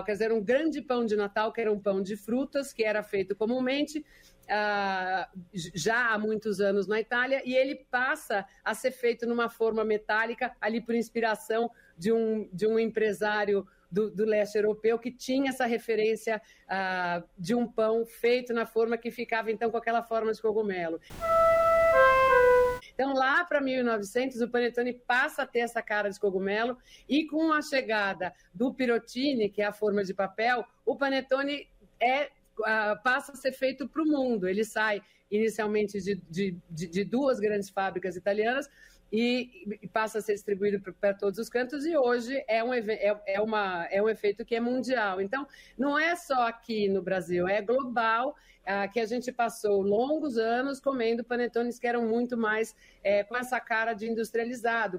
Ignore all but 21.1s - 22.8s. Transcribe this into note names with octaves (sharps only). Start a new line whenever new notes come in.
E5
E5
C5
B4